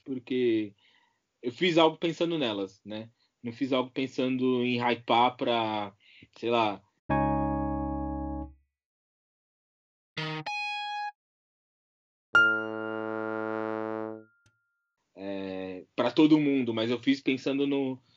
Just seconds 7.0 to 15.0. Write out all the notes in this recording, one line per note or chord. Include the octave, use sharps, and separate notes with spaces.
C#2 C#4 D#4 C#5 G#5 C#6
D#3
G#5
A2 F6